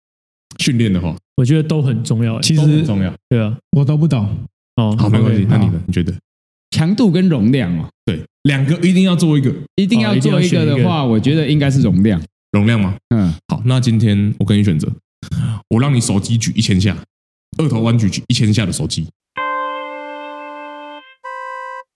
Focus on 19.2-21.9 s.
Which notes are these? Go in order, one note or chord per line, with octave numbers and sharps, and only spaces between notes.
D4 C5
C5 B5